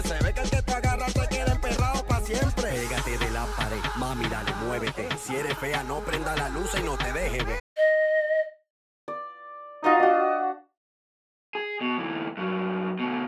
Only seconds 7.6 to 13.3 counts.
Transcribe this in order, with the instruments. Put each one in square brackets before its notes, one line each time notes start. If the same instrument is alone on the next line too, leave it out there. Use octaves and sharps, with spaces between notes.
[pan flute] D#5
[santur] D5
[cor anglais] D#4 [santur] F4 F#4 D#5
[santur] D4 F#4 [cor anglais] D#5
[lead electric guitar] G#4
B2
D2 E3
G2 F#3
D2 B2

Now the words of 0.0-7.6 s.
Se ve que el que te agarra te queda emperrado para siempre. Pégate de la pared, mami, dale, muévete. Si eres fea, no prenda la luz y no te dejes ver.